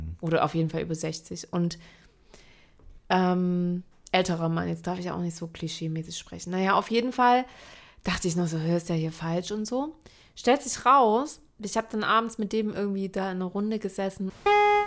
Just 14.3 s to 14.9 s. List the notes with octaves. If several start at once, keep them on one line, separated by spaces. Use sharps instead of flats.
G#4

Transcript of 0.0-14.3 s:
oder auf jeden Fall über 60. Und ähm, älterer Mann, jetzt darf ich auch nicht so klischeemäßig sprechen. Naja, auf jeden Fall dachte ich noch so, hör, ist der hier falsch und so. Stellt sich raus, ich habe dann abends mit dem irgendwie da in einer Runde gesessen